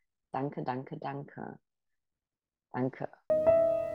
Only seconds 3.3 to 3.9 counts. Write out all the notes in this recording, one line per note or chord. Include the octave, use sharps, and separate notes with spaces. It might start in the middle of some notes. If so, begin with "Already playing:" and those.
Already playing: D#5
E5